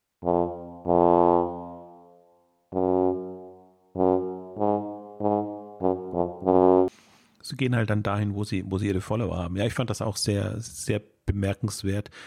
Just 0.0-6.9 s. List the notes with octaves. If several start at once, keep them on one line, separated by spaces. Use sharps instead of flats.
F2
F2
F#2
F#2
G#2
G#2
F#2
F2
F#2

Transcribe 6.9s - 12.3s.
sie gehen halt dann dahin, wo sie, wo sie ihre Follower haben. Ja, ich fand das auch sehr, sehr bemerkenswert.